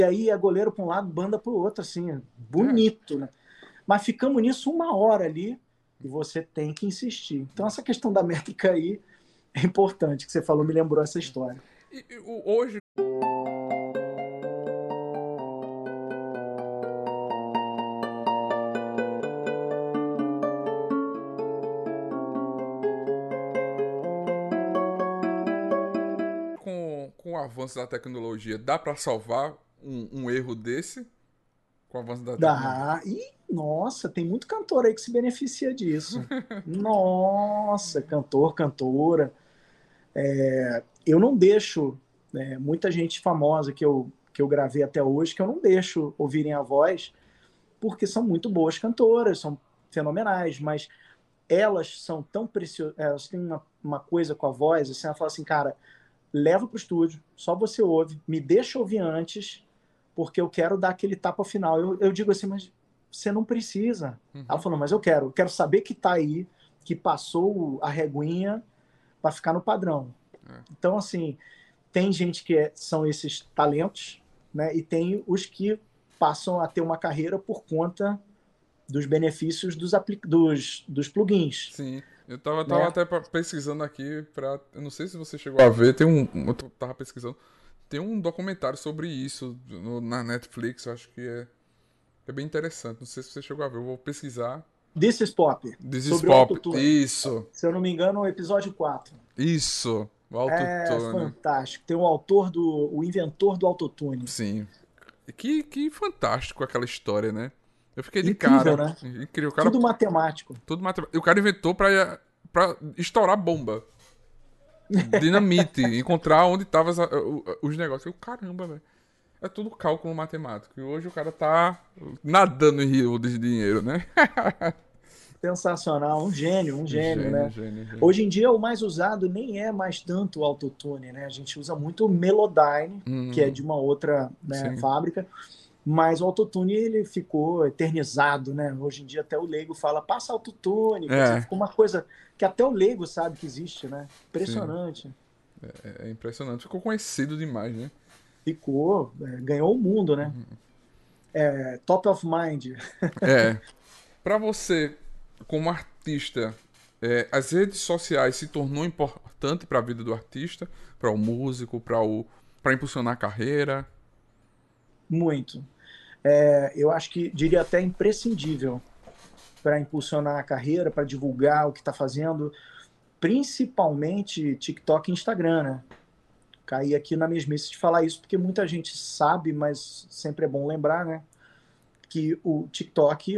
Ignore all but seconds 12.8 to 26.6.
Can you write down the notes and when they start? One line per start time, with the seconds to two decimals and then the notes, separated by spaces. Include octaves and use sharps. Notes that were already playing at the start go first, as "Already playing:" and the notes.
12.98 C3 G4
13.22 A5
13.46 F5
13.70 F5
13.94 C#3 C5
14.18 F5
14.42 D3 C5
14.66 C5
14.90 A#5
15.14 G5
15.38 C3 A#5
15.62 D#5
15.86 B4
16.10 B4
16.34 B2 B4
16.58 G5
16.83 A#4
17.06 A#5
17.30 A#2 A#5
17.55 A#5
17.78 A#5
18.03 D5
18.26 A#2 A#5
18.50 D5
18.75 B4
18.98 B4
19.22 D3 B4
19.46 B4
19.71 D5
19.94 D4
20.19 C#3 D4
20.43 D5
20.66 A4
20.90 C#4
21.14 C#3 E4
21.38 A4
21.63 A4
21.86 E4
22.10 C3 C#4
22.35 C#4
22.58 C5
22.83 G#4
23.06 C#3 G#4
23.31 C5
23.55 C5
23.78 G#4
24.03 F3 C5
24.27 C5
24.51 F#3 E4
24.75 C#5
24.99 C#5
25.23 E4
25.47 G3 E4
25.71 C#5
25.94 E4
26.19 E4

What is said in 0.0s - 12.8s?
aí é goleiro para um lado, banda para o outro, assim, bonito, né? Mas ficamos nisso uma hora ali e você tem que insistir. Então essa questão da métrica aí é importante, que você falou, me lembrou essa história. E, hoje,